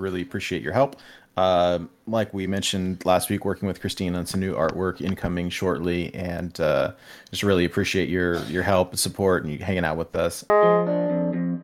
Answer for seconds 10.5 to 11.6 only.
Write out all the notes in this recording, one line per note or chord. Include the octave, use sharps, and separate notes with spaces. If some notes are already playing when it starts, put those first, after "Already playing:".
Already playing: G#3
F3
D4
F2
F2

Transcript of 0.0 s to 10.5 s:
Really appreciate your help. Um, like we mentioned last week, working with Christine on some new artwork incoming shortly, and uh, just really appreciate your your help and support and you hanging out with us.